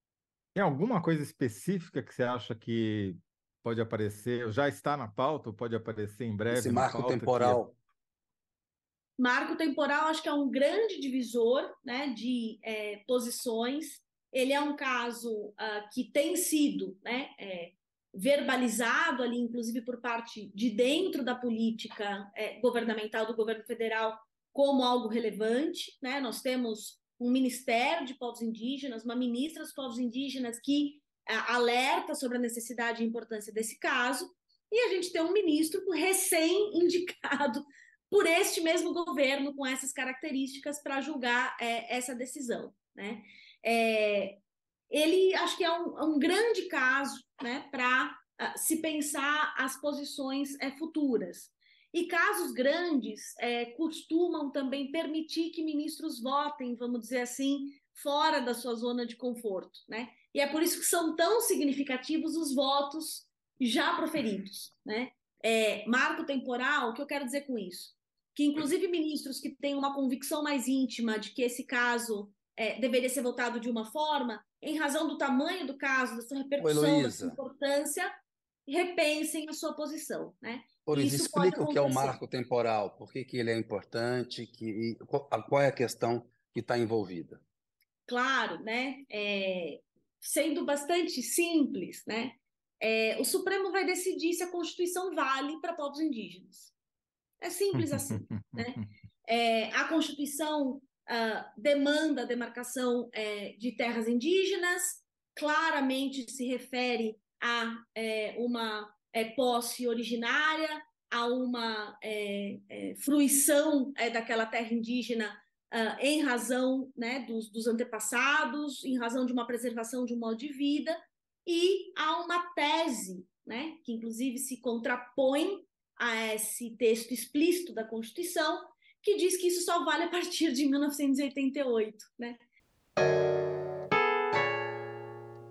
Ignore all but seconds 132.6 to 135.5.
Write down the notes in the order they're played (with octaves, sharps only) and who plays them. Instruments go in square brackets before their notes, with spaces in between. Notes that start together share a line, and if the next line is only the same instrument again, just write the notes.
[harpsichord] F#2 D3 D#5 [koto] G#5
[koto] B3 G#4 A4
[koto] A#2 C#5 [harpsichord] A5 B5